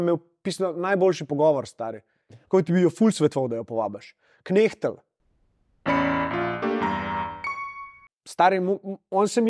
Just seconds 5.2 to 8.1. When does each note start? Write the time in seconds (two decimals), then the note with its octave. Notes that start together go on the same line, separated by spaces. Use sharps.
5.86 A1 E2 C#4 D5 B5 C#7
6.31 A#1 F4
6.62 A3 A#3 D4 G4
6.80 E2 G2 A#5
7.44 C#6 C#7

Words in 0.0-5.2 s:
imel pisno, najboljši pogovor, stari. Ko ti bi jo ful svetoval, da jo povabiš. Knehtel.